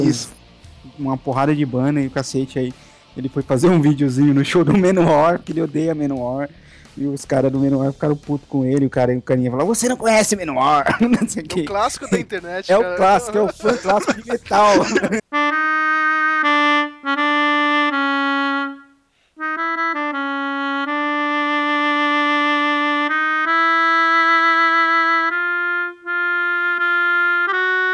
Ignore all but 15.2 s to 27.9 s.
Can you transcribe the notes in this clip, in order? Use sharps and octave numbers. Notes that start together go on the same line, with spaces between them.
D4
D#4
D4
C#4
D4
C#4
D#4
E4
E4
D4
C#4
D4
D#4
E4
F4
F4
F4
G4
F#4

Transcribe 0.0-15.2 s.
Isso. Uma porrada de banda e o cacete aí. Ele foi fazer um videozinho no show do Menor, que ele odeia Menor. E os caras do Menor ficaram putos com ele. O cara e o carinha falou: Você não conhece Menor? Não sei o O que. clássico da internet, É cara. o clássico, é o fã clássico de metal.